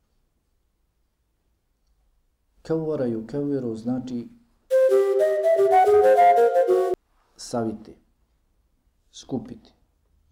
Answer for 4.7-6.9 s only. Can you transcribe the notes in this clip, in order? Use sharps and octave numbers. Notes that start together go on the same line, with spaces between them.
C5
G4
D#5
E5
G4
F#5
G#4
C5
F5
A#4
C5
F#4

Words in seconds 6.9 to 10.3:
saviti, skupiti,